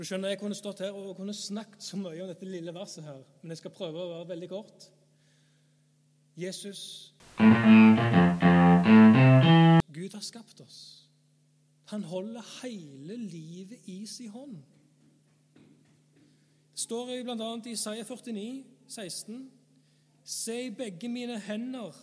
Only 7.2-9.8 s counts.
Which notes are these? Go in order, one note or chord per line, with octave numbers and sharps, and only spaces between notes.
A2
A#2
A2
A#2
F2
F2
A2
C3
E3